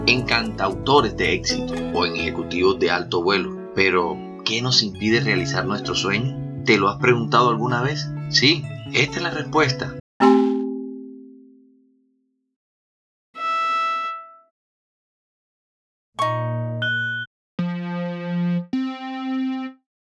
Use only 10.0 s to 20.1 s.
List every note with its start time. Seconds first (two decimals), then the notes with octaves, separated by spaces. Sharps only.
10.20 A3 C4 G4 G#5 C6
13.38 E5
16.19 A#2 D#4 C#6
16.82 F#6 G7
17.59 F3
18.73 C4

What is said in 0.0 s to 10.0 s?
en cantautores de éxito o en ejecutivos de alto vuelo. Pero, ¿qué nos impide realizar nuestro sueño? ¿Te lo has preguntado alguna vez? Sí, esta es la respuesta.